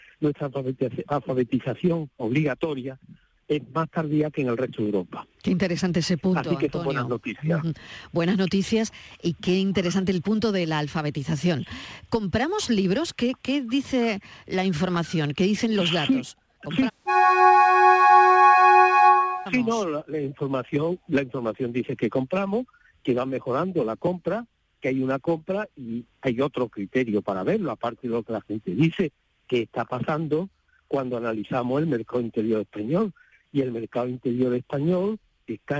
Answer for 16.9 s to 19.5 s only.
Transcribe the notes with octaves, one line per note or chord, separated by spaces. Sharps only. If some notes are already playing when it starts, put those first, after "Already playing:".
F#4 G#5